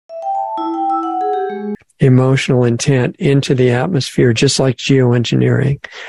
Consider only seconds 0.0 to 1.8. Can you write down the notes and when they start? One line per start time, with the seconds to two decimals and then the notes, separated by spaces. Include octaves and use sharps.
0.09 E5
0.22 G5
0.35 A5
0.58 E4
0.74 G5
0.90 E6
1.03 F#5
1.21 G#4
1.33 G4
1.50 G#3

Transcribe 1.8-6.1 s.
emotional intent into the atmosphere, just like geoengineering,